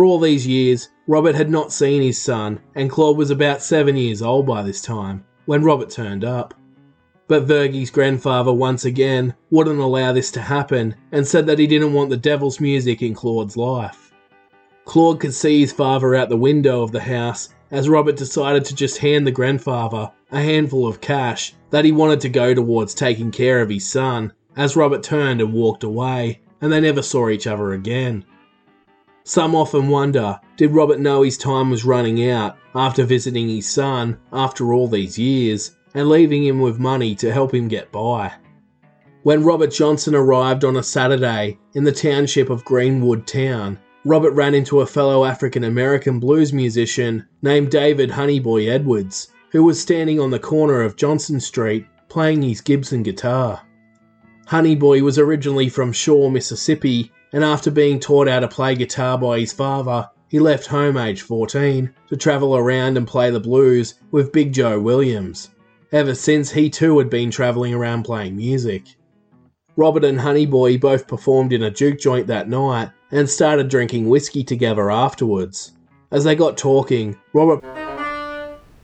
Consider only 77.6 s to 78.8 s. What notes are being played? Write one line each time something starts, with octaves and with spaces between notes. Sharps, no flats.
C3
D#4
C#3
D4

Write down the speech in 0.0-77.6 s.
all these years, Robert had not seen his son, and Claude was about seven years old by this time when Robert turned up. But Virgie's grandfather once again wouldn't allow this to happen and said that he didn't want the devil's music in Claude's life. Claude could see his father out the window of the house as Robert decided to just hand the grandfather a handful of cash that he wanted to go towards taking care of his son, as Robert turned and walked away, and they never saw each other again. Some often wonder did Robert know his time was running out after visiting his son after all these years and leaving him with money to help him get by? When Robert Johnson arrived on a Saturday in the township of Greenwood Town, Robert ran into a fellow African American blues musician named David Honeyboy Edwards, who was standing on the corner of Johnson Street playing his Gibson guitar. Honeyboy was originally from Shaw, Mississippi, and after being taught how to play guitar by his father, he left home age 14 to travel around and play the blues with Big Joe Williams. Ever since, he too had been travelling around playing music. Robert and Honeyboy both performed in a juke joint that night and started drinking whiskey together afterwards. As they got talking, Robert